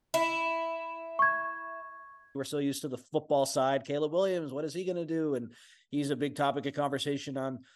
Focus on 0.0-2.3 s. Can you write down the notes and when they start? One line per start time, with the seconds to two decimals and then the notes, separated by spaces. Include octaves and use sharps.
0.14 E4
1.19 C#6 G#6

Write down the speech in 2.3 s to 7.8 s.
We're so used to the football side. Caleb Williams, what is he going to do? And he's a big topic of conversation on